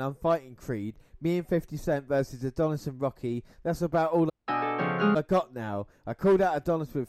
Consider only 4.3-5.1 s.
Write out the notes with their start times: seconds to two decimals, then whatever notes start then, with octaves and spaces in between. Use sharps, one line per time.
4.48 B2 D4 D#5 G#5 E6
4.62 A4
4.78 C#3 F3 C4 C#5
4.99 G#3 G#4 F6 F#6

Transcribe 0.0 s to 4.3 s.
I'm fighting Creed. Me and 50 Cent versus Adonis and Rocky. That's about all